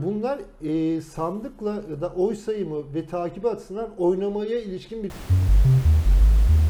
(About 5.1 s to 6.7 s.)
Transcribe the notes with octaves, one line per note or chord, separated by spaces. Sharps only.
F#2
G1
C3
D#2
F#1
G#1
D#2